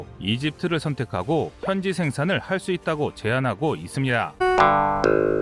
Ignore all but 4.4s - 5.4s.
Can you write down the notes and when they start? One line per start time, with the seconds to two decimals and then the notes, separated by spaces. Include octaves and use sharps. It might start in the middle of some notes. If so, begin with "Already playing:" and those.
Already playing: F#4
4.58 G2 D3
5.04 G#1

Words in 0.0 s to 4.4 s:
이집트를 선택하고 현지 생산을 할 수 있다고 제안하고 있습니다.